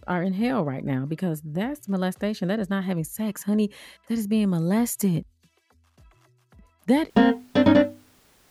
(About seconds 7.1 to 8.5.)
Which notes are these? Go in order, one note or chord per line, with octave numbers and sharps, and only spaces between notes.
A#3 C4
C4 D4
C#4 D#4
C4 D4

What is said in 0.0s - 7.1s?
are in hell right now because that's molestation. That is not having sex, honey. That is being molested. That